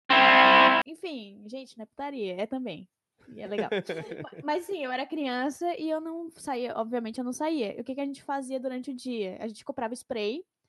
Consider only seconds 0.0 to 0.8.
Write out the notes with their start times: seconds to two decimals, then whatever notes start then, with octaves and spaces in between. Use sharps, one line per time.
0.10 C4 E4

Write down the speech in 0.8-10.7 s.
Enfim, gente, não é putaria, é também. E é legal. Ma- Mas sim, eu era criança e eu não saía, obviamente eu não saía. O que que a gente fazia durante o dia? A gente comprava spray,